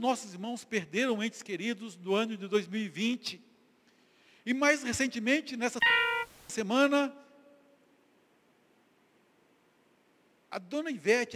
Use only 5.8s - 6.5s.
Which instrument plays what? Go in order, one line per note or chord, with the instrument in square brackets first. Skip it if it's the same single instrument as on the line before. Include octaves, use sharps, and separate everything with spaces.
[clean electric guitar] A#5
B4
A#4